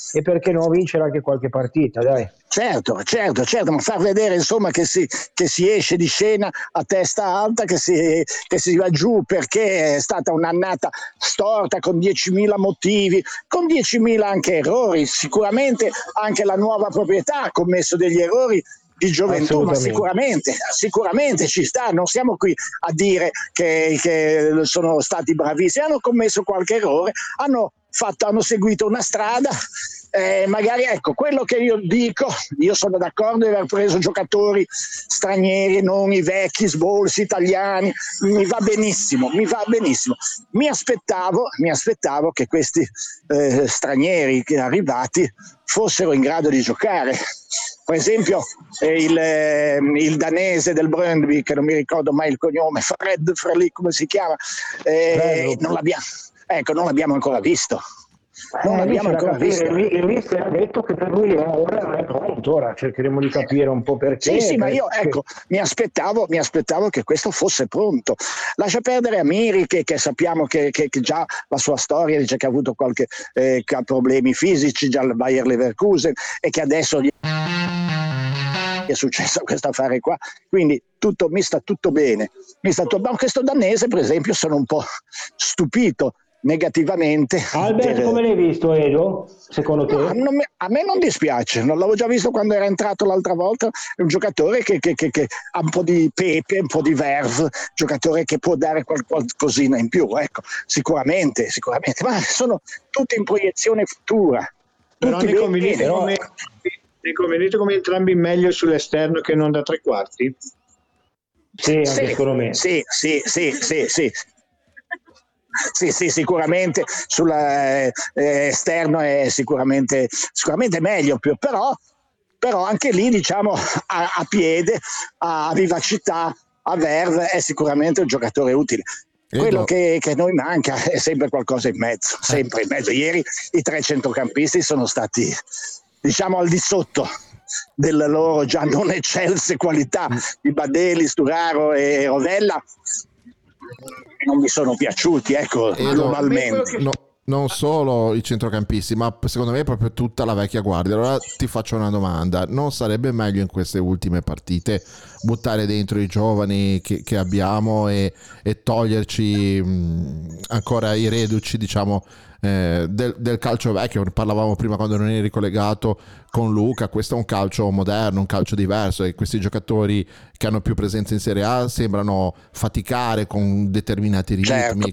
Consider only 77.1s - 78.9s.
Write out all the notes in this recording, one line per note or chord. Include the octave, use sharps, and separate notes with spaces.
D#3
F3
F3
D#3
C3
C#3
F#3